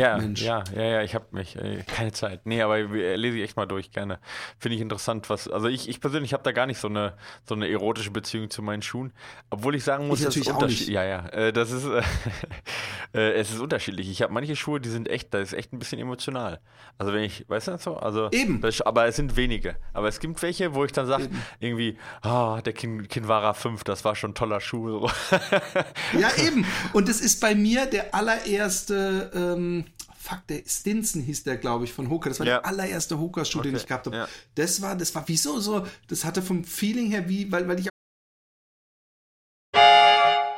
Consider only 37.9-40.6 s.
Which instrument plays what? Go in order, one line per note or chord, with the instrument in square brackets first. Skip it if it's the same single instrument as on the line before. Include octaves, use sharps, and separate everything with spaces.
[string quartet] G#4 D5 F5 F#5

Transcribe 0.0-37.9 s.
Ja, Mensch. ja, ja, ja, ich habe mich äh, keine Zeit. Nee, aber äh, lese ich echt mal durch gerne. Finde ich interessant, was. Also ich, ich persönlich habe da gar nicht so eine so eine erotische Beziehung zu meinen Schuhen, obwohl ich sagen muss, ich das ist Unterschied. Ja, ja, äh, das ist. Äh, es ist unterschiedlich. Ich habe manche Schuhe, die sind echt, das ist echt ein bisschen emotional. Also wenn ich, weißt du so? Also Eben. Das, aber es sind wenige. Aber es gibt welche, wo ich dann sage, irgendwie, ah, der Kin Kinvara 5, das war schon ein toller Schuh. Ja, eben. Und es ist bei mir der allererste, ähm, fuck, der Stinson hieß der, glaube ich, von Hoka. Das war Ja. der allererste Hoka-Schuh, den Okay, ich gehabt habe. ja. Das war, das war wieso so, das hatte vom Feeling her wie, weil, weil ich